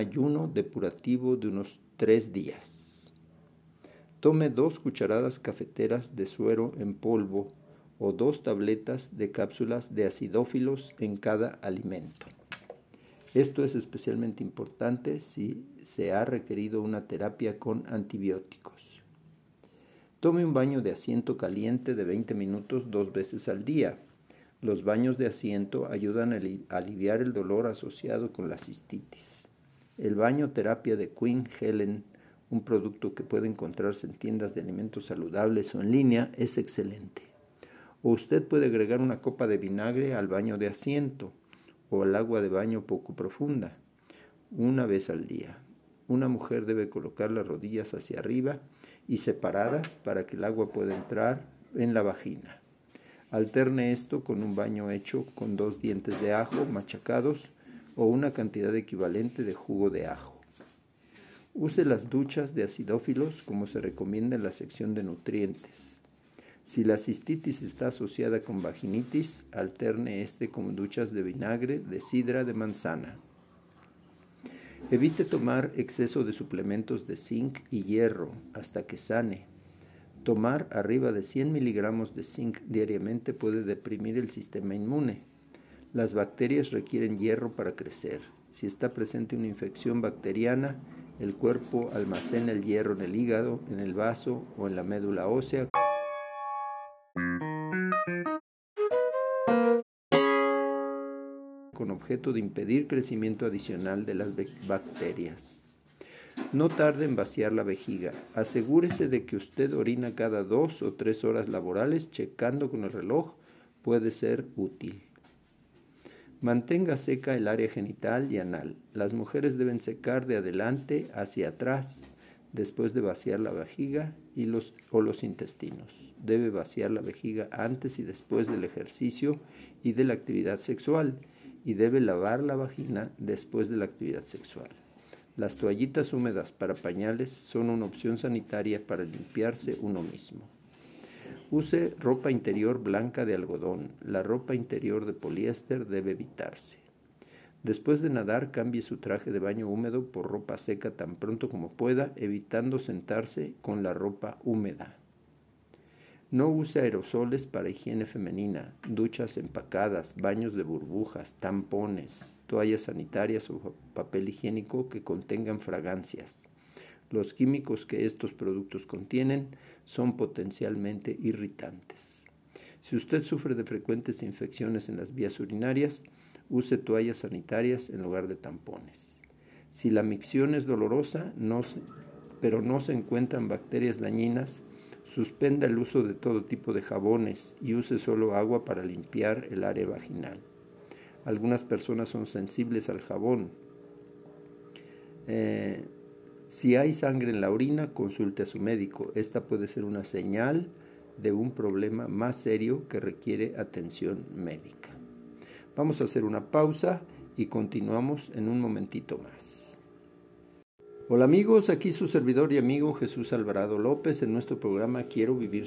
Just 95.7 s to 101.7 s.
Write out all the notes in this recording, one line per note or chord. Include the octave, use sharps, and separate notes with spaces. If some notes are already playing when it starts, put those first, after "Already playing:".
D5 G#5 C#6
F2
D#3
F#3
D#5
F3
D#4
G#4
B4 D#5
C5
A#3 B4
A#4
C#4 G#4 B5